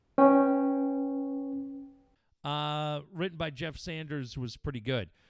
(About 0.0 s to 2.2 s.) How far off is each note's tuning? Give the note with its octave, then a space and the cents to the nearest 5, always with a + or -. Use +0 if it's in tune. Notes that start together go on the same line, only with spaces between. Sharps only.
C#4 -10 B4 +0 G5 +0